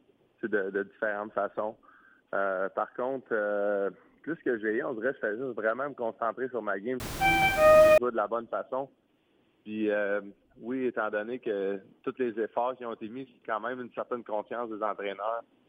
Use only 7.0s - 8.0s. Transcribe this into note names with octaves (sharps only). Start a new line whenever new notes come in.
G5
D#5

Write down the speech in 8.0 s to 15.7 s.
jouer de la bonne façon. Puis euh, oui, étant donné que tous les efforts qui ont été mis, c'est quand même une certaine confiance des entraîneurs